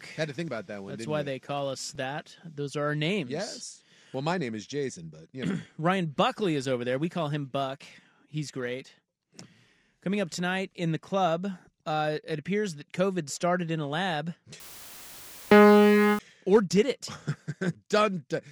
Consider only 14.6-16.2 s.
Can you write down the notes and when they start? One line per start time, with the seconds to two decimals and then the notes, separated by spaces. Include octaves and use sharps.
15.51 G#3